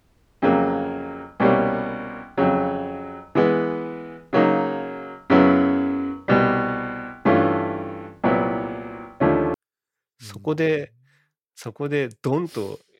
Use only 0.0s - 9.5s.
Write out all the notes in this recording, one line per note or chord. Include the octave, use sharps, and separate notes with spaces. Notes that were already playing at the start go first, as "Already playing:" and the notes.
F2 C#3 F#3 A#3
C2 B2 G3 A#3 C#4
F2 C#3 F#3
E3 G#3 B3
C#3 F#3 A#3 D#4
F#2 C#3 F#3 B3 E4
C2 B2 G3
G2 E3 A3 C#4 F4
C2 A#2 F#3 B3 E4
D#2 D3 F3 A3 C#4